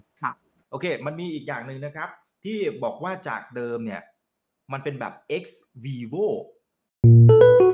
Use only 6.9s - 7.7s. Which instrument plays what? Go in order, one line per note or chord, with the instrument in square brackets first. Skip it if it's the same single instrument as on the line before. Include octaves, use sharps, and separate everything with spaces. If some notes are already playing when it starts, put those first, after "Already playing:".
[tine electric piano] A#2
A4
B4
F#4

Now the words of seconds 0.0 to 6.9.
ครับโอเค มันมีอีกอย่างหนึ่งนะครับที่บอกว่าจากเดิมเนี่ย มันเป็นแบบ ex vivo